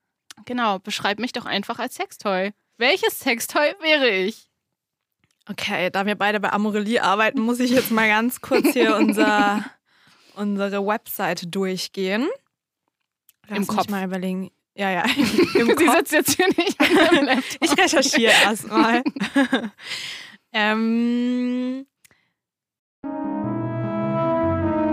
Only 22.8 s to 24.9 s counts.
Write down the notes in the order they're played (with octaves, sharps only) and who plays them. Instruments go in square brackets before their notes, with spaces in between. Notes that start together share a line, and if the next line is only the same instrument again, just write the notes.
[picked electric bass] C#4 [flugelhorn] D#4
[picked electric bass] G#3
[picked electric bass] B2 [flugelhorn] E4
[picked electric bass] B2
G#3
C#3
B3
F#2
[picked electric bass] A3 [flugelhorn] D#4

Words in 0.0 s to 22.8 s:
genau, beschreib mich doch einfach als Sextoy. Welches Sextoy wäre ich? Okay, da wir beide bei Amorelie arbeiten, muss ich jetzt mal ganz kurz hier unser, unsere Webseite durchgehen. Lass Im Kopf. mal überlegen. Ja, ja. Im Sie Kopf. sitzt jetzt hier nicht. Ich recherchiere erstmal. ähm,